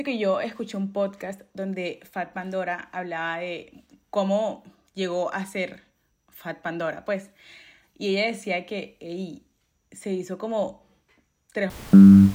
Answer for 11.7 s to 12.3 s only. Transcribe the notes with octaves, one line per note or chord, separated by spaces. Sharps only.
G2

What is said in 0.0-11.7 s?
que yo escuché un podcast donde Fat Pandora hablaba de cómo llegó a ser Fat Pandora, pues. Y ella decía que se hizo como tres